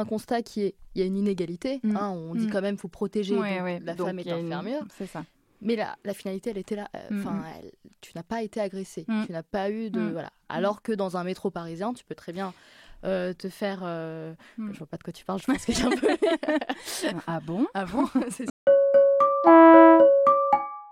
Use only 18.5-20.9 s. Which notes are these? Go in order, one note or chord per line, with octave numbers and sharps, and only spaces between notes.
C#5
C#5
D6
E4 G#5
C#5
C#5
D6
G#5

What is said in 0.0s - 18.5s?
constat qui est, il y a une inégalité. Hein. on dit quand même, faut protéger. La femme est infirmière. C'est ça. Mais la, la, finalité, elle était là. Euh, enfin, tu n'as pas été agressé. Tu n'as pas eu de voilà. Alors que dans un métro parisien, tu peux très bien euh, te faire. Euh, hmm. Je vois pas de quoi tu parles, je pense que j'ai un peu. ah bon? Ah bon? C'est